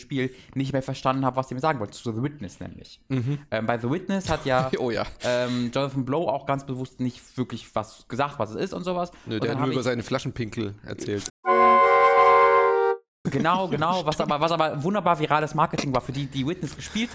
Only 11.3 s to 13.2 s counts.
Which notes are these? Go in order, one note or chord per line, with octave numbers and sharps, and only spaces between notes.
A#3 F#4 C#5 F#5 C6
G4 A#4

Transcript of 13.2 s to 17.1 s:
Genau, genau, was aber, was aber wunderbar virales Marketing war für die, die Witness gespielt